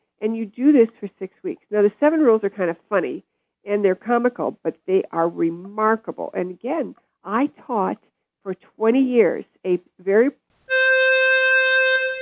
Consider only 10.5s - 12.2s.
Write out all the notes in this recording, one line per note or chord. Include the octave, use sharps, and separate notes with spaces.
C5